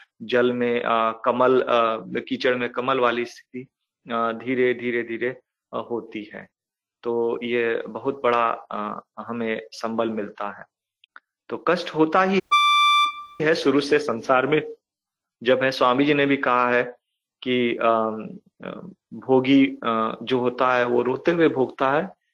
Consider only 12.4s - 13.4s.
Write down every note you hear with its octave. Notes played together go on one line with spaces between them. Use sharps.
D6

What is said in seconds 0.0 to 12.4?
जल में कमल कीचड़ में कमल वाली स्थिति धीरे धीरे धीरे होती है। तो ये बहुत बड़ा हमें संबल मिलता है। तो कष्ट होता ही